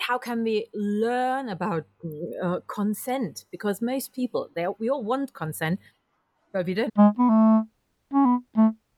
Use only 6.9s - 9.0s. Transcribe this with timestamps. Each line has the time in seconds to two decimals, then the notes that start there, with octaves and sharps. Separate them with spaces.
6.98 G#3
7.19 B3
7.29 A3
8.13 C#4
8.25 B3
8.57 A3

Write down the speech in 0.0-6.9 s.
how can we learn about uh, consent? Because most people they we all want consent but we don't